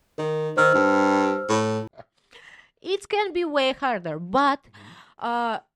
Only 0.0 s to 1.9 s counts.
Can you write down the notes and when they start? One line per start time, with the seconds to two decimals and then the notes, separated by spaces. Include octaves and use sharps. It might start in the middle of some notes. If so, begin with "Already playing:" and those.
0.18 D#3 A#4
0.57 D#3 C5 E6 F6
0.74 G2
1.49 A2